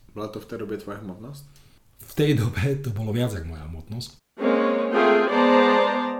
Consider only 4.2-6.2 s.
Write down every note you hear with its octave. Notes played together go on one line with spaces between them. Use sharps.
G#3 A#3 C4 C#4 C#5
A3 C4 F4 G#4 A#4 G5
G#3 B3 C5 D5 A5 A#5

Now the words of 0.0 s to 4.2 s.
Bola to v tej dobe tvoja hmotnosť? V tej dobe to bolo viac ako moja hmotnosť.